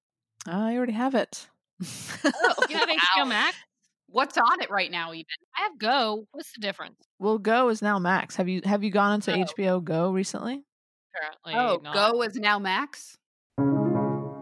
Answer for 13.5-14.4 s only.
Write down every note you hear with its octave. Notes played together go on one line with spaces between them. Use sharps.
C#3 C#4
G#3 D#4
F4
C#3